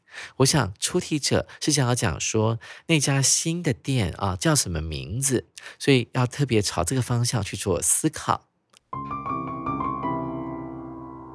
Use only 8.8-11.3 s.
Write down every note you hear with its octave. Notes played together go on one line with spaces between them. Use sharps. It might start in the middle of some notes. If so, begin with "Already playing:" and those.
C#2 C6
D6
C#6
C3 E3 D6
C#6
C#2 D6
C6
C#6
C3 E3 B5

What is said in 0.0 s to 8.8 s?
我想出题者是想要讲说那家新的店啊叫什么名字，所以要特别朝这个方向去做思考。